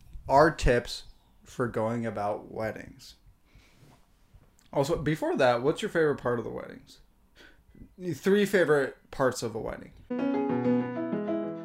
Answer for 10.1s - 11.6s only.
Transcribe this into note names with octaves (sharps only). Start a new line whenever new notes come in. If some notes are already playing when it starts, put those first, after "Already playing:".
Already playing: B3
C#4
G#4
B2
B3
B3
E4
G#3
E4
E3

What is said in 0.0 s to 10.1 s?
our tips for going about weddings. Also, before that, what's your favorite part of the weddings? Three favorite parts of a wedding.